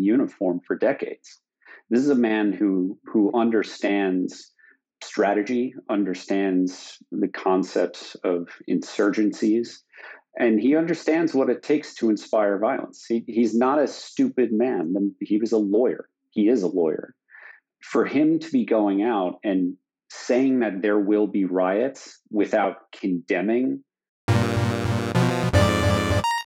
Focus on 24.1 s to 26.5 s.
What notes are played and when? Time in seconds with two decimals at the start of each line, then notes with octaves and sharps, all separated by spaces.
24.28 G2 A#2
25.15 B2 F3
25.53 F2 G#2 D5
26.24 A#5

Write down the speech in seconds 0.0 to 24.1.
uniform for decades. This is a man who who understands strategy, understands the concepts of insurgencies, and he understands what it takes to inspire violence. He, he's not a stupid man. He was a lawyer. He is a lawyer. For him to be going out and saying that there will be riots without condemning